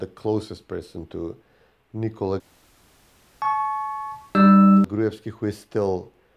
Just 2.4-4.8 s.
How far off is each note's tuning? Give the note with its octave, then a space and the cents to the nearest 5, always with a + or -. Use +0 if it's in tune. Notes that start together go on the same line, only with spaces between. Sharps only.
A5 -40 C#6 +0
G3 +0 D#4 -35 E6 +0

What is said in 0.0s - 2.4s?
the closest person to Nikola